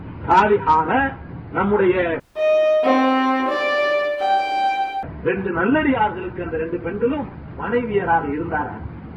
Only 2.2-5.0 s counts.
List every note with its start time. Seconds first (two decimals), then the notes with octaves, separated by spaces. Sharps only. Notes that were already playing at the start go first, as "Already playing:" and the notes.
2.37 D#5
2.84 C4
3.49 D5
4.19 G5